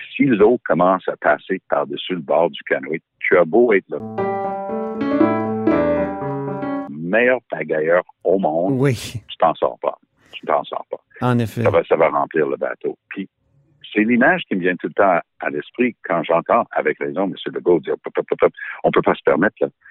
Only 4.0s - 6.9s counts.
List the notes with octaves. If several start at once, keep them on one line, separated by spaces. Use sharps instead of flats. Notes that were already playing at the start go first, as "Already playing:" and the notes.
Already playing: A2
G3 G4
G3
A3
A3
C#4
D4
A2 E4
A3
E4
E2 D4
G3
C#3
G3
C#4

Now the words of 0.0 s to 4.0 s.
si l'eau commence à passer par-dessus le bord du canoë, tu as beau être le